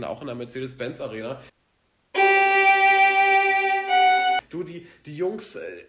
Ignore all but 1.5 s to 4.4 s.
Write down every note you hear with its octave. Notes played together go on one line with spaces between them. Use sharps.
G4
F#5